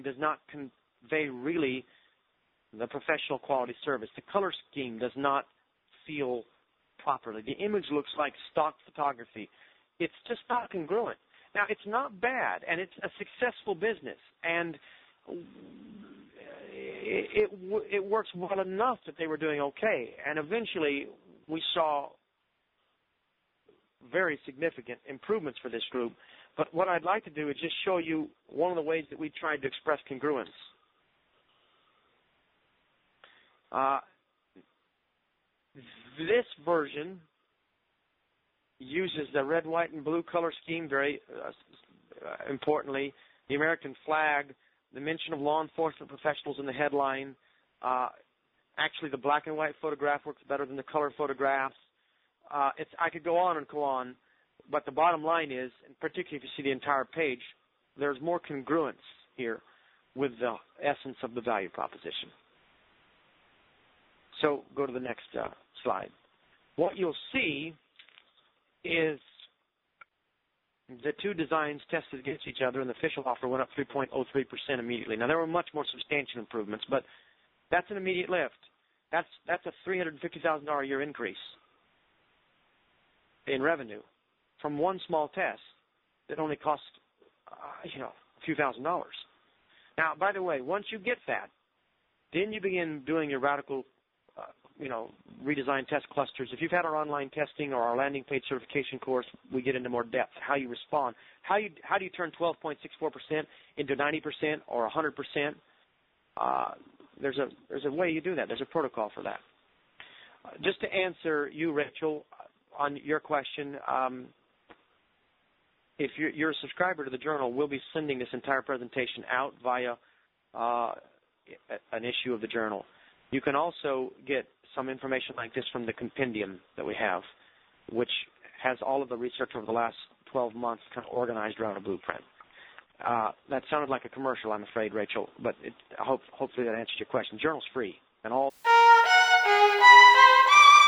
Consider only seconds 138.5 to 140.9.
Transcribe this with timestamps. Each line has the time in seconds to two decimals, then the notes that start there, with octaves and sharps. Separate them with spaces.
138.67 A#4
139.07 F#5
139.46 G#4
139.81 B5
140.17 C5
140.49 D6